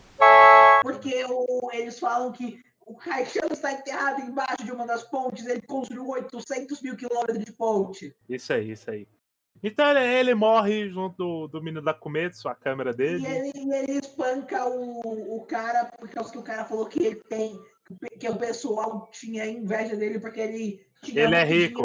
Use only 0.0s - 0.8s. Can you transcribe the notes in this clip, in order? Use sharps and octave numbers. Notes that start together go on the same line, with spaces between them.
A4 C#5 E5 G#5 C#6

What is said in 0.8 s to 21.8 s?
Porque o, eles falam que o caixão está enterrado embaixo de uma das pontes, ele construiu 800 mil quilômetros de ponte. Isso aí, isso aí. Então ele, ele morre junto do, do menino da Cometo, a câmera dele. E ele, ele espanca o, o cara, porque que o cara falou que ele tem, que o pessoal tinha inveja dele porque ele tinha ele é rico.